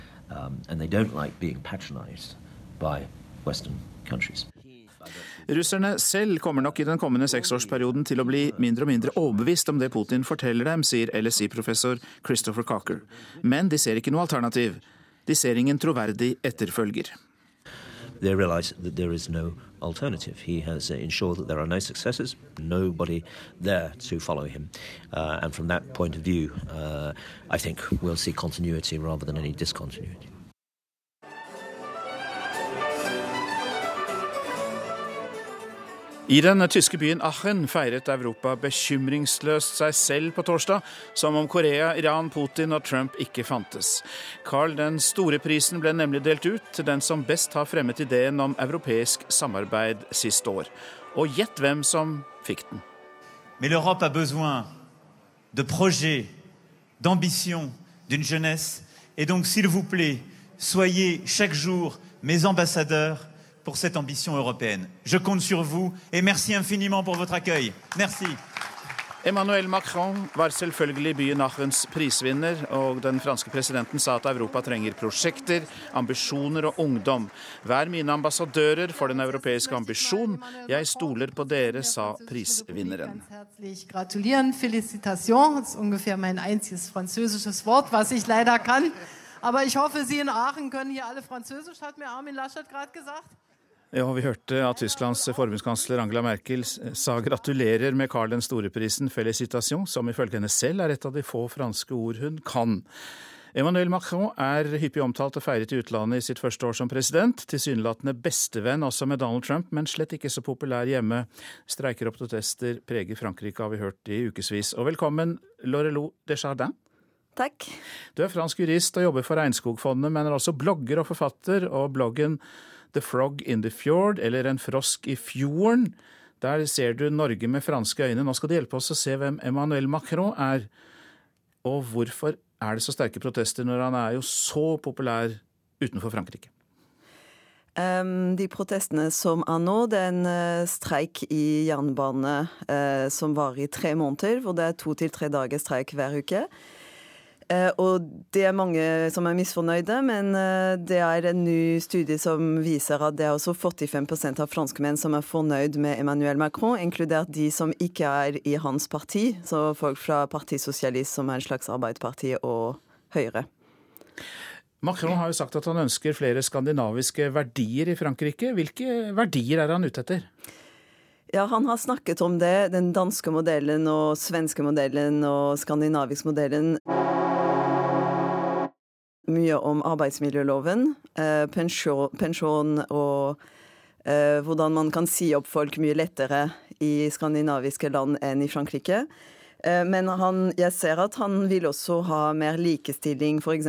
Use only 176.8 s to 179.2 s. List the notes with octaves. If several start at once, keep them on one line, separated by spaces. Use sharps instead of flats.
C#3 F3 C#4 E4 F#4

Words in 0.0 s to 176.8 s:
Um, and they don't like being patronized by Western countries. Russerne selv kommer nok i den kommende seksårsperioden til å bli mindre og mindre overbevist om det Putin forteller dem, sier LSI-professor Christopher Cocker. Men de ser ikke noe alternativ. De ser ingen troverdig etterfølger. They alternative. He has uh, ensured that there are no successors, nobody there to follow him. Uh, and from that point of view, uh, I think we'll see continuity rather than any discontinuity. I den tyske byen Aachen feiret Europa bekymringsløst seg selv på torsdag, som om Korea, Iran, Putin og Trump ikke fantes. Carl den store-prisen ble nemlig delt ut til den som best har fremmet ideen om europeisk samarbeid sist år. Og gjett hvem som fikk den. Men Europa har besoin de projets, d'ambition, d'une jeunesse. Et donc, s'il vous plaît, soyez chaque jour mes ambassadeurs pour cette ambition européenne. Je compte sur vous et merci infiniment pour votre accueil. Merci. Emmanuel Macron var selvfølgelig byen Aachens prisvinner, og den franske presidenten sa at Europa trenger prosjekter, ambisjoner og ungdom. Vær mine ambassadører for den europeiske ambisjon. Jeg stoler på dere, sa prisvinneren. Gratulieren, Felicitation. Das ist ungefähr mein einziges französisches Wort, was ich leider kann. Aber ich hoffe, Sie in Aachen können hier alle Französisch, hat mir Armin Laschet gerade gesagt. Ja, Vi hørte at Tysklands forbundskansler Angela Merkel sa gratulerer med Carl den store-prisen, felicitation, som ifølge henne selv er et av de få franske ord hun kan. Emmanuel Macron er hyppig omtalt og feiret i utlandet i sitt første år som president. Tilsynelatende bestevenn også med Donald Trump, men slett ikke så populær hjemme. Streiker og protester preger Frankrike, har vi hørt i ukevis. Og velkommen, Lorelou Desjardins. Takk. Du er fransk jurist og jobber for Regnskogfondet, men er også blogger og forfatter, og bloggen The Frog in the Fjord, eller En frosk i fjorden. Der ser du Norge med franske øyne. Nå skal du hjelpe oss å se hvem Emmanuel Macron er. Og hvorfor er det så sterke protester når han er jo så populær utenfor Frankrike? Um, de protestene som er nå, det er en uh, streik i jernbane uh, som varer i tre måneder, hvor det er to til tre dager streik hver uke. Eh, og det er mange som er misfornøyde, men eh, det er en ny studie som viser at det er også 45% av franskmenn som er fornøyd med Emmanuel Macron, inkludert de som ikke er i hans parti, så folk fra Parti Sosialist, som er en slags arbeiderparti, og Høyre. Macron har jo sagt at han ønsker flere skandinaviske verdier i Frankrike. Hvilke verdier er han ute etter? Ja, han har snakket om det, den danske modellen og svenske modellen og skandinavisk modellen,